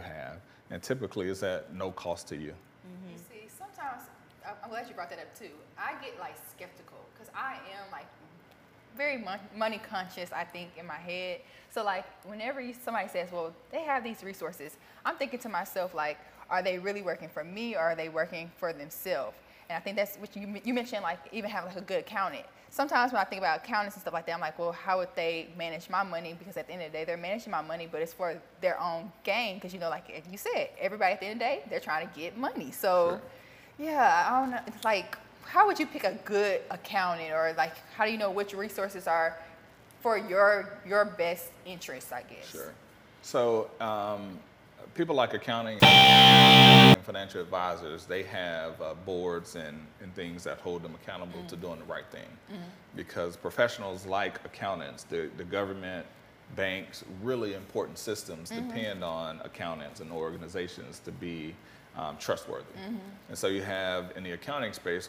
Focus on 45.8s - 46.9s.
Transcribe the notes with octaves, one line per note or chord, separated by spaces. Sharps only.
C2 G5